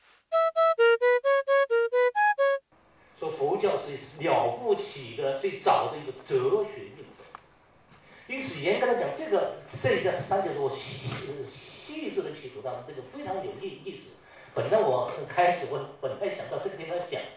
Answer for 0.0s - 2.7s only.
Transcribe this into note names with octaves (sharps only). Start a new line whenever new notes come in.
E5
E5
A#4
B4
C#5
C#5
A#4
B4
G#5
C#5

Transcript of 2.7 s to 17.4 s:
说佛教是了不起的最早的一个哲学运动。因此，严格来讲，这个剩下三节我细细致的去读到，这个非常有意意思。本来我开始我本来想到这个地方讲